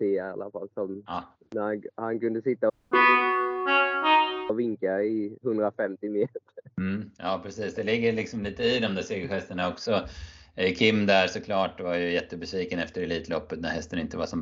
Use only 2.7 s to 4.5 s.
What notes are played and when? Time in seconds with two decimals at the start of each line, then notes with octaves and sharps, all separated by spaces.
2.93 B3 F#4
3.66 C#4
4.04 D#4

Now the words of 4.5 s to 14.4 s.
och vinka i 150 meter. Mm, ja, precis. Det ligger liksom lite i de där segergesterna också. Eh, Kim där såklart var ju jättebesviken efter Elitloppet när hästen inte var som